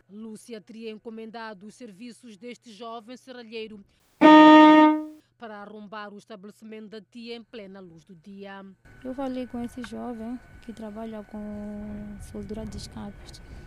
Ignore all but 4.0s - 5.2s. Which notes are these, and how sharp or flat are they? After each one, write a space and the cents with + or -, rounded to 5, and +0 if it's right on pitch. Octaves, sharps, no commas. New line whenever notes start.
D#4 -20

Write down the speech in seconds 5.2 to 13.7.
para arrombar o estabelecimento da tia em plena luz do dia. Eu falei com esse jovem que trabalha com soldura de escapes.